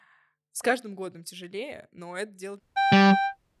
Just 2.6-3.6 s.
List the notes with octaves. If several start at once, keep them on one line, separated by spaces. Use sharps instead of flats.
G5
G3